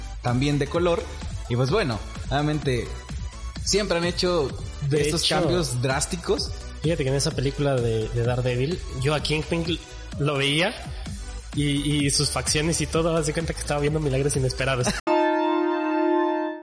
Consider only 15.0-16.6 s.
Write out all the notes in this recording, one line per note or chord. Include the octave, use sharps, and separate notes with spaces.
D#4 F4 A5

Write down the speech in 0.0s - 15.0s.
también de color, y pues bueno, obviamente siempre han hecho de estos hecho, cambios drásticos. Fíjate que en esa película de, de Daredevil, yo a Kingpin lo veía y, y, sus facciones y todo, hace cuenta que estaba viendo milagros inesperados.